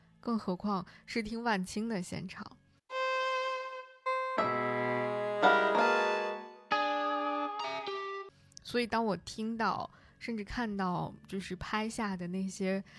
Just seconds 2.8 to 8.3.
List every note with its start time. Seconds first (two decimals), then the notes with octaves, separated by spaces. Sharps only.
2.92 C5
4.06 C5
4.38 B2 G#3 E5
5.43 G3 E4 G4 A#4 F5 F#5
5.75 A#3 F#4 B4 F5 A5
6.72 D4 G#4
7.60 E5 A#5
7.88 G4